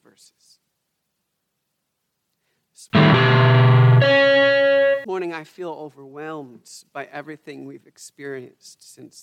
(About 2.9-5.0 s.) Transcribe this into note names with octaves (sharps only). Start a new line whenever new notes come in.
D#3 G3 A3
B2 G4
C#5 G#5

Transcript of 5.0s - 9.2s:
morning, I feel overwhelmed by everything we've experienced since